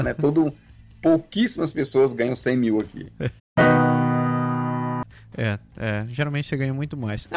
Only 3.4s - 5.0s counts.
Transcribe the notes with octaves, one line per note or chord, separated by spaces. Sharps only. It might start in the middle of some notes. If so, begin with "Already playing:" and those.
B2 D#3 D#4 F#4 B4 D#5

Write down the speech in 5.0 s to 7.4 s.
É, é, geralmente você ganha muito mais.